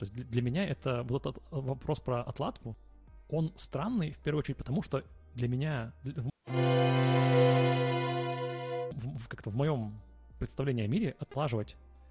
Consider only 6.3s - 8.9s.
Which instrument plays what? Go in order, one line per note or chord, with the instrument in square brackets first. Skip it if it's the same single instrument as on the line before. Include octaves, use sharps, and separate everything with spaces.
[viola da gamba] C3 [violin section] F4 B4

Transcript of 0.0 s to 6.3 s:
То есть для, меня это вот этот вопрос про отладку, он странный, в первую очередь, потому что для меня,